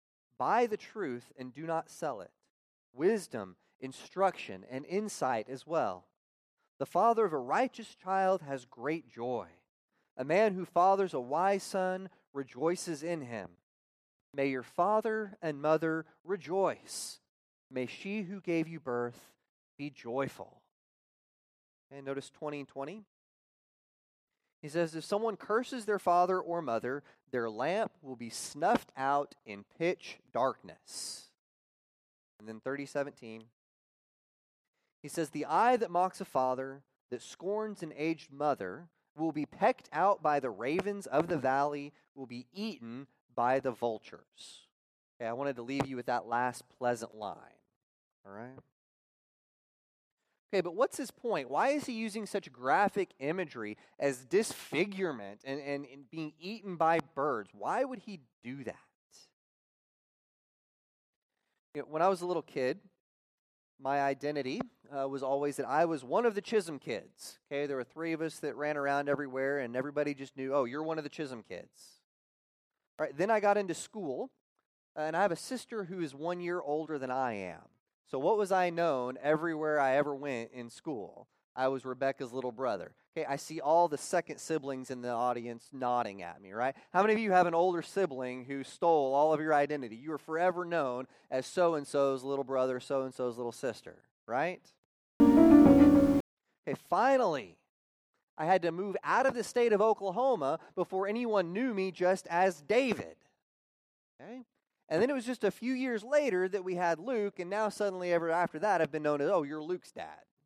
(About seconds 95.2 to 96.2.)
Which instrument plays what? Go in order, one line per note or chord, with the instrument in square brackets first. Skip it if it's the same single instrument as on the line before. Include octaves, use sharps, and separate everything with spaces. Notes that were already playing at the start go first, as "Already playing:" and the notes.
Already playing: [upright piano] A#3 C#4 D4
E4
D4
E2 E3 C#4
D4
C#4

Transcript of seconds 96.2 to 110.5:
Okay, finally, I had to move out of the state of Oklahoma before anyone knew me just as David. Okay? And then it was just a few years later that we had Luke, and now suddenly, ever after that, I've been known as, oh, you're Luke's dad,